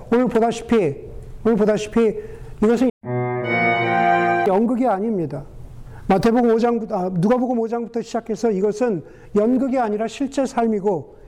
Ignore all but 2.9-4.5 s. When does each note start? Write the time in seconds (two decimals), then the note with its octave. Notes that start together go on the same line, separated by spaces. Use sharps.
3.05 B2
3.45 A#2 F3 F#5
3.84 A#2 F3 G5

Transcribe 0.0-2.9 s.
오늘 보다시피, 오늘 보다시피 이것은